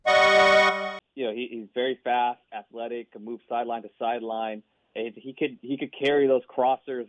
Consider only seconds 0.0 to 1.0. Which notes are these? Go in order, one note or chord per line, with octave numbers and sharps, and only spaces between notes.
G3 D#5 F#5 C#6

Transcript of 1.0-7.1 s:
you know, he, he's very fast, athletic, can move sideline to sideline. And he could he could carry those crossers